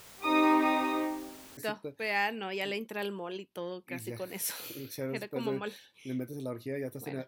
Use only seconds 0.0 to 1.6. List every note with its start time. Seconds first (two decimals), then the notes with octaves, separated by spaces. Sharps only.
0.23 C4 D#4 G4 D#6
0.61 D#6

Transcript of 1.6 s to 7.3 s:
toquecito. Pero ya no, ya le entra el mol y todo casi ya. con eso. Era como mol. le metes a la orgía y ya estás Bueno.